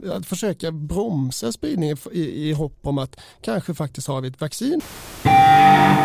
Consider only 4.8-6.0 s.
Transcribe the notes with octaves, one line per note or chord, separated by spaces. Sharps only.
D3 G5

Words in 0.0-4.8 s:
att försöka bromsa spridningen i, i hopp om att kanske faktiskt har vi ett vaccin